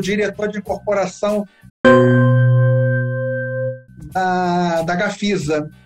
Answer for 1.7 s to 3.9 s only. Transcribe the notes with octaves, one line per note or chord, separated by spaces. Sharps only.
B2 C5 G6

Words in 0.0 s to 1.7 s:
diretor de incorporação